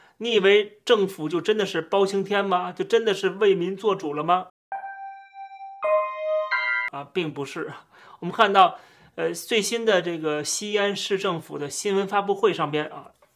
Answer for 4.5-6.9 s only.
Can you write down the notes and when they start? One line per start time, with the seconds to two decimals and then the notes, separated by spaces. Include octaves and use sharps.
4.72 G5
5.83 D#5 C6 D#6
6.51 B5 F6 G6 B6 C7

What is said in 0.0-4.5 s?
你以为政府就真的是包青天吗？就真的是为民做主了吗？